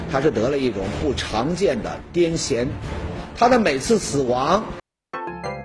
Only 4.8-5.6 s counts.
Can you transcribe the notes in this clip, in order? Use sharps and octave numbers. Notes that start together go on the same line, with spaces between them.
C4 F4 A4 B4 C5 C#6
C#2 F3 F4 G#5
C#2 G3 G4 B4 C5 F5 C7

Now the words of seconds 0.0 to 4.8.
他是得了一种不常见的癫痫。他的每次死亡，